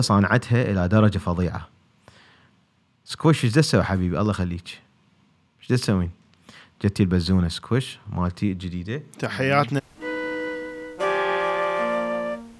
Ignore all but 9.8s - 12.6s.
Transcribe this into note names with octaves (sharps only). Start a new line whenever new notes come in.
D#4 B4
F3 G4 D5 G#5
A#3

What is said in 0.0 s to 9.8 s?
صانعتها إلى درجة فظيعة. سكوش إيش تسوي حبيبي؟ الله يخليك. إيش تسوين؟ جتي البزونة سكوش مالتي الجديده تحياتنا